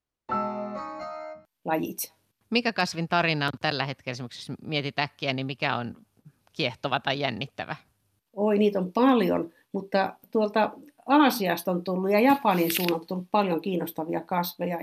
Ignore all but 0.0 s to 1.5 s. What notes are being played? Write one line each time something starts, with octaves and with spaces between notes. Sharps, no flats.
B2 G#3 A5 E6
C#4 D#4
D#4 F5